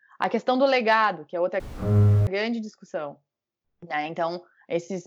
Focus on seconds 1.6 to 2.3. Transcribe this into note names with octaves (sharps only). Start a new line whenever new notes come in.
G#2